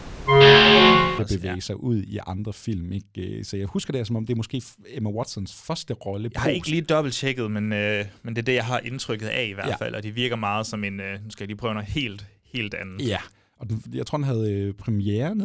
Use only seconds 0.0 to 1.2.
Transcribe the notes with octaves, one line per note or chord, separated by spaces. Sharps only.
C#3 C6
D2
G#4 C#5
F3 F#4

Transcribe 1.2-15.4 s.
at også, bevæge ja. sig ud i andre film, ikke? Øh, Så jeg husker det som om, det er måske Emma Watsons første rolle. Jeg har post- ikke lige dobbelt-tjekket, men, øh, men det er det, jeg har indtrykket af i hvert Ja. fald, og de virker meget som en, øh, nu skal jeg lige prøve noget helt, helt andet. Ja, og den, jeg tror, den havde øh, premiere ned.